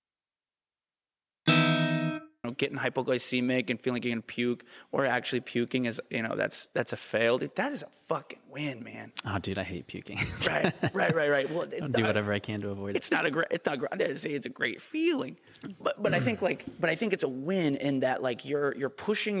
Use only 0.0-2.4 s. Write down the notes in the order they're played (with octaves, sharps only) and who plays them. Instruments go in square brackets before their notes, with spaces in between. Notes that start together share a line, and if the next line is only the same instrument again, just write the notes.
[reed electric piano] D#3 E3 B3 [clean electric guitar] D#4 E5